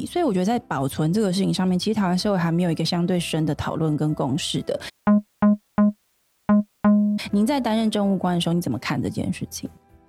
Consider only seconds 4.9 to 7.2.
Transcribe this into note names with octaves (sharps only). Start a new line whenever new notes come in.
G#3
G#3
G#3
G#3
G#3